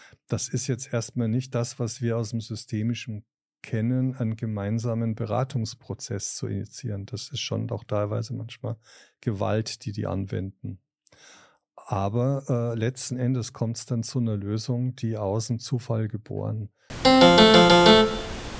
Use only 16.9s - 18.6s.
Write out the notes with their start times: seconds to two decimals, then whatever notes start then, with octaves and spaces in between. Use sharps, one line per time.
17.05 C4
17.21 F3
17.38 A3
17.54 F3
17.70 F3
17.86 A3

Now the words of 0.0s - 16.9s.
Das ist jetzt erstmal nicht das, was wir aus dem Systemischen kennen, einen gemeinsamen Beratungsprozess zu initiieren. Das ist schon doch teilweise manchmal Gewalt, die die anwenden. Aber äh, letzten Endes kommt es dann zu einer Lösung, die aus dem Zufall geboren